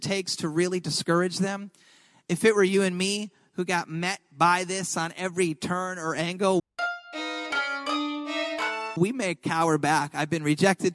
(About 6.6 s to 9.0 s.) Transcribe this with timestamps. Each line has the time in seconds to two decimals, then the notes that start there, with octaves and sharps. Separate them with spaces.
6.79 F5
7.13 D#4 B4
7.52 C#4 G#4 D5
7.86 D4 D5 D#6
8.26 D#4 E5
8.58 A3 A5 B5 F#6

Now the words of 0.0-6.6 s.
takes to really discourage them. If it were you and me, who got met by this on every turn or angle,